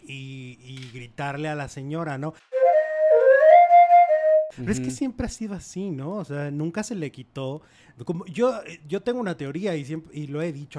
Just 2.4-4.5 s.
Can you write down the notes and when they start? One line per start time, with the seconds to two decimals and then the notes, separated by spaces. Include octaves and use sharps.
2.53 C5
2.64 F5
2.72 D#5
3.11 A#4
3.20 C5
3.30 C#5
3.40 D#5
3.50 F5
3.69 F5
3.89 F5
4.08 D#5